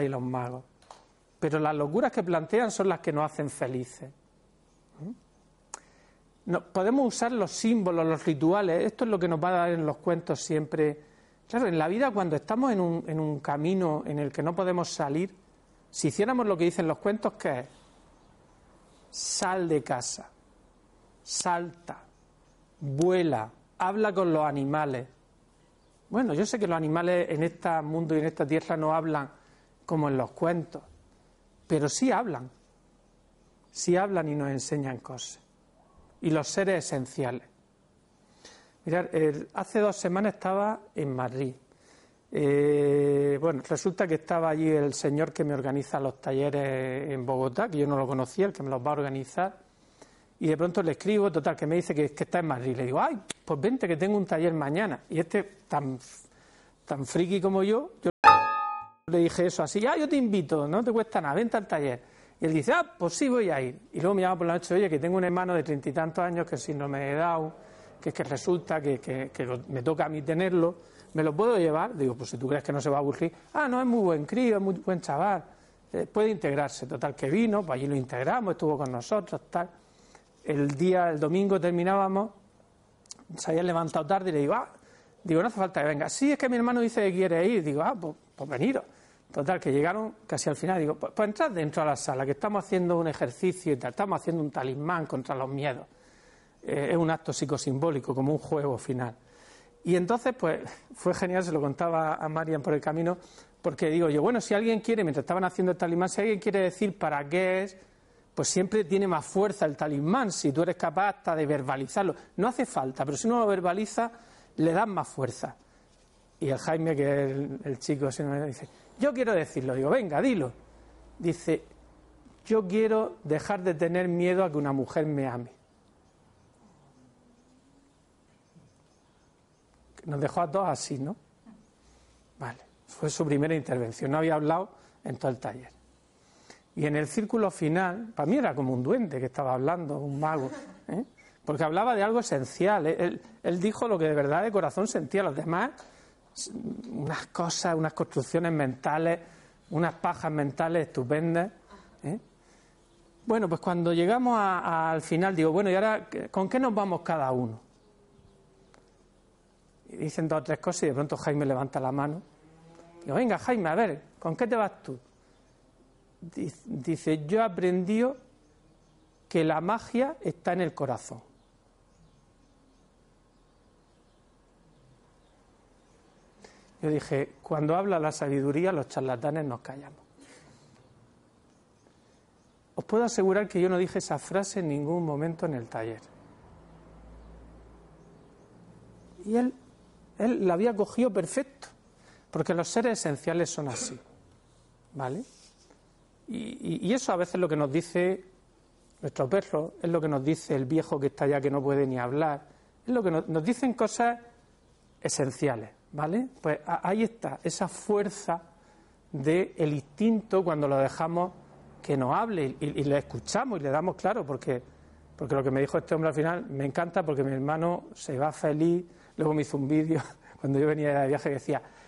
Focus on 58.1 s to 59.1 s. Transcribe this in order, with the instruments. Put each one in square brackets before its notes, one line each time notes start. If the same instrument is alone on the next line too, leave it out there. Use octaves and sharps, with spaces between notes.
[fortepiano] G#5 A5 D#6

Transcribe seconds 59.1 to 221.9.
le dije eso así, ah, yo te invito, no te cuesta nada, vente al taller. Y él dice, ah, pues sí voy a ir. Y luego me llama por la noche, oye, que tengo un hermano de treinta y tantos años que si no me he dado que es que resulta que, me toca a mí tenerlo, ¿me lo puedo llevar? Digo, pues si tú crees que no se va a aburrir, ah, no, es muy buen crío, es muy buen chaval, eh, puede integrarse. Total, que vino, pues allí lo integramos, estuvo con nosotros, tal. El día, el domingo terminábamos, se había levantado tarde y le digo, ah, digo, no hace falta que venga. Sí, es que mi hermano dice que quiere ir, digo, ah, pues, pues veniros. Total, que llegaron casi al final, digo, pues, pues entrad dentro a la sala, que estamos haciendo un ejercicio estamos haciendo un talismán contra los miedos. Eh, es un acto psicosimbólico, como un juego final. Y entonces, pues, fue genial, se lo contaba a Marian por el camino, porque digo yo, bueno, si alguien quiere, mientras estaban haciendo el talismán, si alguien quiere decir para qué es, pues siempre tiene más fuerza el talismán, si tú eres capaz hasta de verbalizarlo. No hace falta, pero si uno lo verbaliza, le das más fuerza. Y el Jaime, que es el, chico, dice, yo quiero decirlo, digo, venga, dilo. Dice, yo quiero dejar de tener miedo a que una mujer me ame. Nos dejó a todos así, ¿no? Vale, fue su primera intervención, no había hablado en todo el taller. Y en el círculo final, para mí era como un duende que estaba hablando, un mago, ¿eh? porque hablaba de algo esencial. Él, él, dijo lo que de verdad de corazón sentía, los demás, unas cosas, unas construcciones mentales, unas pajas mentales estupendas. ¿eh? Bueno, pues cuando llegamos al final, digo, bueno, ¿y ahora con qué nos vamos cada uno? Dicen dos o tres cosas y de pronto Jaime levanta la mano. Digo, venga Jaime, a ver, ¿con qué te vas tú? Dice, yo he aprendido que la magia está en el corazón. Yo dije, cuando habla la sabiduría, los charlatanes nos callamos. Os puedo asegurar que yo no dije esa frase en ningún momento en el taller. Y él él la había cogido perfecto, porque los seres esenciales son así. ¿Vale? Y, eso a veces es lo que nos dice nuestro perro, es lo que nos dice el viejo que está allá que no puede ni hablar, es lo que nos, dicen cosas esenciales, ¿vale? Pues ahí está, esa fuerza del el instinto cuando lo dejamos que nos hable y, y, le escuchamos y le damos claro, porque, porque lo que me dijo este hombre al final me encanta porque mi hermano se va feliz, Luego me hizo un vídeo cuando yo venía de viaje que decía,